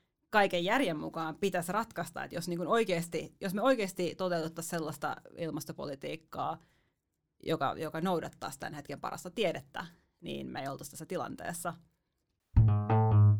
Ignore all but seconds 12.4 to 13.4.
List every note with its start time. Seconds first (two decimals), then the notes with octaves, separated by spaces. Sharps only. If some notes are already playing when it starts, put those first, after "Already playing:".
12.56 A2
12.68 G#2
12.89 A2
13.11 G#2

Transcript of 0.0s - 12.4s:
kaiken järjen mukaan pitäisi ratkaista, että jos, niin oikeasti, jos me oikeasti toteutettaisiin sellaista ilmastopolitiikkaa, joka, joka noudattaa tämän hetken parasta tiedettä, niin me ei oltaisi tässä tilanteessa.